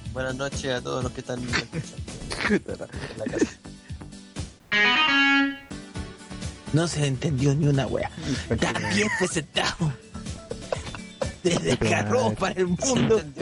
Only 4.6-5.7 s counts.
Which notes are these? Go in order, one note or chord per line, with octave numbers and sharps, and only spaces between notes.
G#3
B3
D#4
C#4